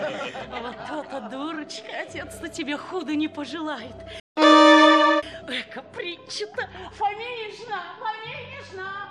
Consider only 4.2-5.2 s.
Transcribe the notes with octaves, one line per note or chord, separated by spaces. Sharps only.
D#4 D5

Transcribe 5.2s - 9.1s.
Эка притча-то. Фоминишна, Фоминишна.